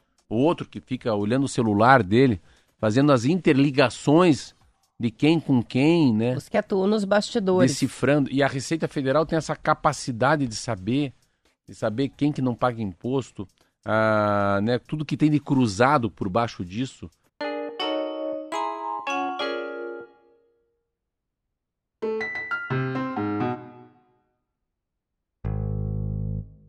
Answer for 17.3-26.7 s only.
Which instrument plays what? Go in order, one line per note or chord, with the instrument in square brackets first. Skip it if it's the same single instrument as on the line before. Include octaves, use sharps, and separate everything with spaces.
[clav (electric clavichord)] D4 G#4 [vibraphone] A#4
[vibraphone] D#4 C#5 D#5 [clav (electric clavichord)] F#4 A4 A#4
[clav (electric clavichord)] E4 G#4 [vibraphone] G#5 A#5 C6
[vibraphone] C#4 F4 F#5 [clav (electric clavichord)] C#5 G#5
[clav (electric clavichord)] C#4 G#4 D5 [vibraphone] F4 A#4
[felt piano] A3
B6
B6
F6
C3
C4
G#2
B2
[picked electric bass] G#1